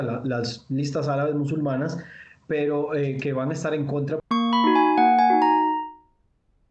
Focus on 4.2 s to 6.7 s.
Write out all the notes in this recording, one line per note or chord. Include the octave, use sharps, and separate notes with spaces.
A#3 C#6
B5
D#4 F#4
G#5
A#3 F#5
G#5
D#4 F#4
A#5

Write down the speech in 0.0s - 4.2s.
la, las listas árabes musulmanas, pero eh, que van a estar en contra,